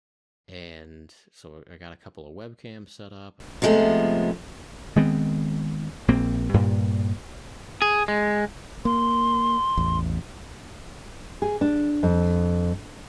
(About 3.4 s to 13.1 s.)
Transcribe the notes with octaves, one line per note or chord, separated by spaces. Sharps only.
C3 F3 G#3 A3 B3
D#3 G#3 B3 C4
A#1 A#3 C4
G2 A#2 G3
G#4
G#3
A#3 C6
A1 E2
G#4
D4
F2